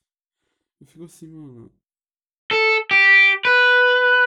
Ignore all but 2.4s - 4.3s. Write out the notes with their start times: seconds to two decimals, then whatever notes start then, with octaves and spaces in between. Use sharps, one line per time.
2.51 A4
2.91 G4
3.45 B4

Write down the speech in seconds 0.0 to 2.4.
eu fico assim, mano.